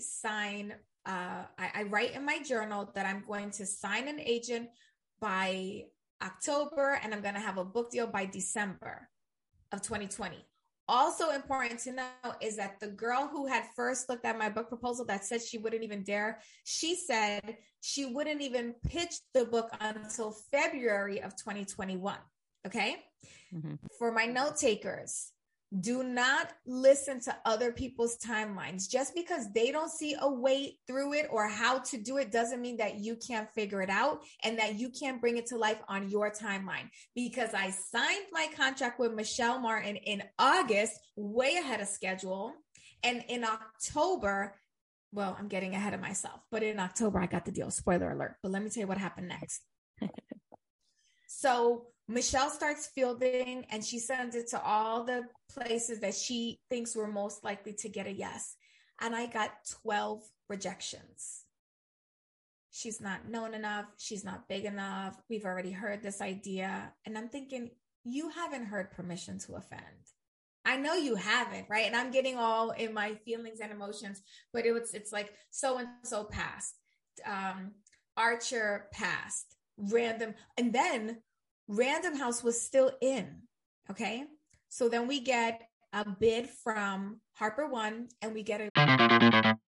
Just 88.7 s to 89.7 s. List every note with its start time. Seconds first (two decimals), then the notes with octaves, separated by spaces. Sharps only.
88.78 D3
88.89 C3
89.00 A#2
89.11 A#2
89.22 A#2
89.33 A2
89.44 A2